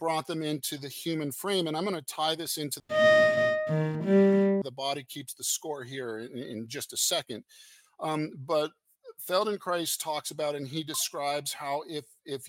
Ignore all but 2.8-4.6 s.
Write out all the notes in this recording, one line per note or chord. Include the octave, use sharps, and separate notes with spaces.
D#5
D#3
G3